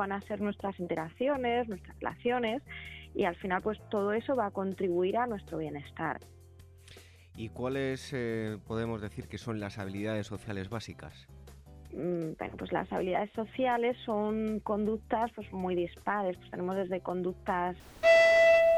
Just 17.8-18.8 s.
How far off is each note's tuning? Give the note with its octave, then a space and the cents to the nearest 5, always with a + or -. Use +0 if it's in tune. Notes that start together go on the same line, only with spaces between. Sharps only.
E5 +10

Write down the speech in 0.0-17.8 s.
van a ser nuestras interacciones, nuestras relaciones y al final pues todo eso va a contribuir a nuestro bienestar. ¿Y cuáles eh, podemos decir que son las habilidades sociales básicas? Mm, bueno, pues las habilidades sociales son conductas pues muy dispares. Pues tenemos desde conductas